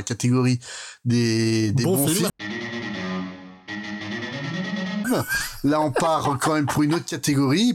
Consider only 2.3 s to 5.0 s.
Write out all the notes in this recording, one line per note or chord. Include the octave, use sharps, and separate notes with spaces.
G#2
A#2
A#2
A#2
G#2
F#2
G#2
G#2
G#2
A#2
B2
C#3
E3
F#3
G#3
F#3
G#3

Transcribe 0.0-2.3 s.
la catégorie des, des Bon bons film.